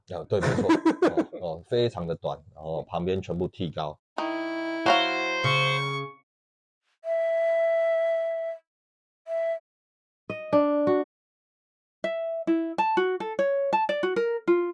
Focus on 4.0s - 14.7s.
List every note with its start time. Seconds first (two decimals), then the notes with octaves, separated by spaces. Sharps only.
4.18 D#3 E4
4.86 F#3 F#4 C5 F5
5.44 C#3 C#6
7.04 E5
9.27 E5
10.30 D#5
10.53 D4
10.87 F#4
12.04 E5
12.47 E4
12.78 A5
12.97 F#4
13.20 A4
13.39 C#5
13.73 A5
13.89 D5
14.03 F#4
14.16 A#4
14.48 F4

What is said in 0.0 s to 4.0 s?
啊，对，没错，哦哦，非常的短，然后旁边全部剃高。